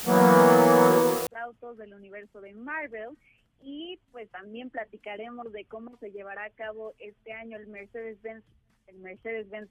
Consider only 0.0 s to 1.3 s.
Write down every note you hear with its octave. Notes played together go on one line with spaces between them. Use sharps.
E3 F#3 A#3 B3